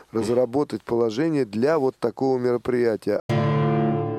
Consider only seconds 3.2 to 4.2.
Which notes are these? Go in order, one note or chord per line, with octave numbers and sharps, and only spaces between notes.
A2 D3 F4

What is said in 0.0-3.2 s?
разработать положение для вот такого мероприятия.